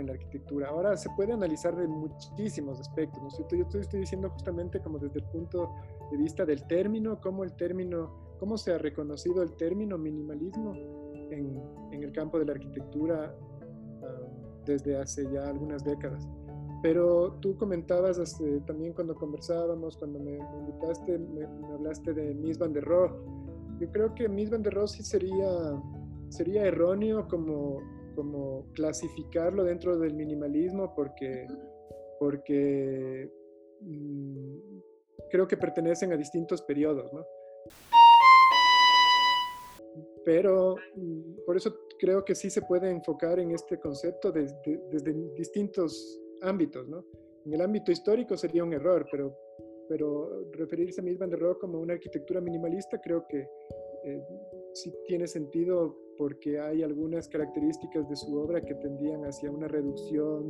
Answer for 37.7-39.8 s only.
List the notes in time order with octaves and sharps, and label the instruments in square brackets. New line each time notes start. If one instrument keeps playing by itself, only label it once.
[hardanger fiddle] A#5
C6
B5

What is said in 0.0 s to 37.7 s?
en la arquitectura. Ahora se puede analizar de muchísimos aspectos, ¿no? Yo estoy, estoy diciendo justamente como desde el punto de vista del término, cómo el término, cómo se ha reconocido el término minimalismo en, el campo de la arquitectura ah, desde hace ya algunas décadas. pero tú comentabas este, también cuando conversábamos, cuando me, invitaste, me, hablaste de Miss Van der Rohe. Yo creo que Miss Van der Rohe sí sería, sería erróneo como, como clasificarlo dentro del minimalismo porque, porque mm, creo que pertenecen a distintos periodos, ¿no?